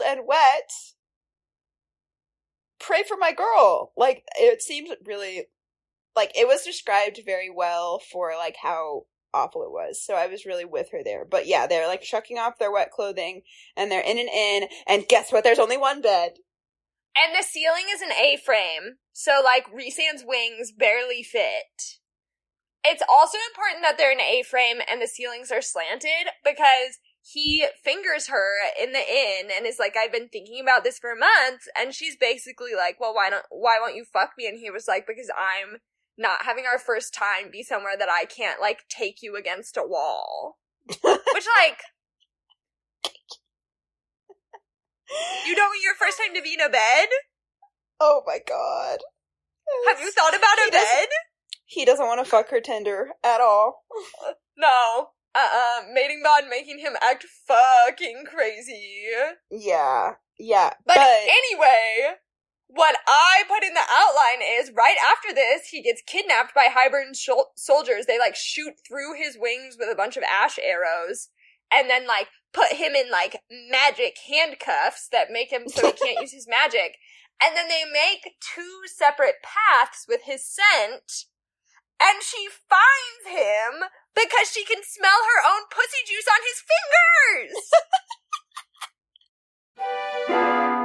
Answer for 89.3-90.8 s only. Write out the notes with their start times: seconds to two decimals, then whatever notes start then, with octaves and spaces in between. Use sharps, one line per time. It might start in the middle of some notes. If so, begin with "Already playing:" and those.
89.79 B4 D5 G5
90.29 B3 F4 G#4 F5 A5